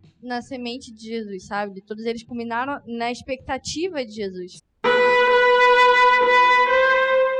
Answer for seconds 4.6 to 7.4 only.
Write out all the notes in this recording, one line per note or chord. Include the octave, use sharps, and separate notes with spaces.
B4
B4
B4
C5